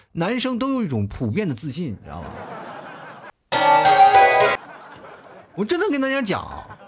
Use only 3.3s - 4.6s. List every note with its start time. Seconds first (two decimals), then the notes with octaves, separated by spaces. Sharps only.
3.52 D#3 C#4 D4 A5
3.85 G#4 C#5 G5
4.14 E4 F#4 B4 D#5
4.40 G#3 C#4